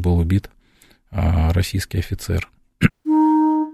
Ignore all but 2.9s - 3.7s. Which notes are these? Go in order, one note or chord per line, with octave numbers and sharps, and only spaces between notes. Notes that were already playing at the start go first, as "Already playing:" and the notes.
D#4